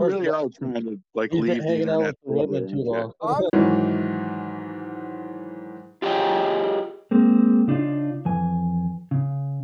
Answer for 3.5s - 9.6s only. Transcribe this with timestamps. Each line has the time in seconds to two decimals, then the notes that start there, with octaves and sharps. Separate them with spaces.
3.53 G#2 D#3 E3 F#3
6.02 F4 G4 G#4 C#5 D#5 G5
7.11 G#3 A#3 C4
7.67 C#3 D4 D#4 F4
8.25 F2 E3 G#5
9.11 C#3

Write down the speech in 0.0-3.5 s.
really are trying to like He's leave the hanging out internet. with the women too long. I'm